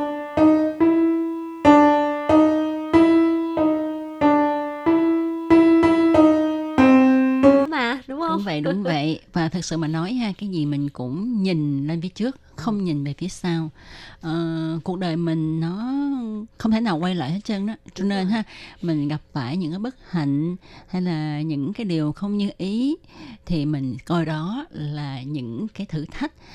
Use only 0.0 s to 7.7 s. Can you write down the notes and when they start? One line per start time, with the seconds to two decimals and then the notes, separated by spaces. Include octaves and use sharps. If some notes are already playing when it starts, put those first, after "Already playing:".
Already playing: D4
0.37 D#4
0.80 E4
1.65 D4
2.29 D#4
2.93 E4
3.57 D#4
4.21 D4
4.86 E4
5.50 E4
5.83 E4
6.14 D#4
6.78 C4
7.43 C#4